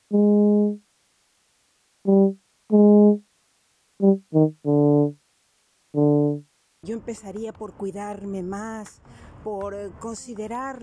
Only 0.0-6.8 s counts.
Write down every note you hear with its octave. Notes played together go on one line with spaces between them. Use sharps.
G#3
G3
G#3
G3
D#3
D3
D3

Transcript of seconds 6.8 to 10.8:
yo empezaría por cuidarme más, por eh, considerar